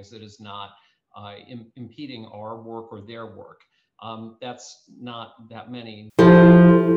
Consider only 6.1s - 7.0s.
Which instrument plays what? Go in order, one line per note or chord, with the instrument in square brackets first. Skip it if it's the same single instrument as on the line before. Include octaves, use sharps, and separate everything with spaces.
[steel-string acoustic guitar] F3 [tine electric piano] E4 G4 A4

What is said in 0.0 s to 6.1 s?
as it is not uh, Im- impeding our work or their work. Um, that's not that many.